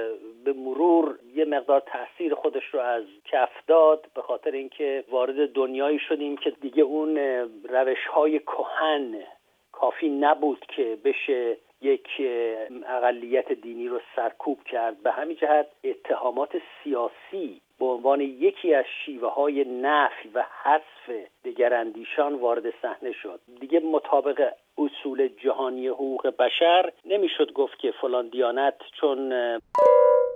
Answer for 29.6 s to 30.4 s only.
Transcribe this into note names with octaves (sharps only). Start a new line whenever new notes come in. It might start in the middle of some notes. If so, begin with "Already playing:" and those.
B4 C5 D5 B5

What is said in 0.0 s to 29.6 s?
به مرور یه مقدار تاثیر خودش رو از کف داد به خاطر اینکه وارد دنیایی شدیم که دیگه اون روش های کهن کافی نبود که بشه یک اقلیت دینی رو سرکوب کرد. به همین جهت اتهامات سیاسی به عنوان یکی از شیوه های نفی و حذف دگراندیشان وارد صحنه شد. دیگه مطابق اصول جهانی حقوق بشر. نمی‌شد گفت که فلان دیانت چون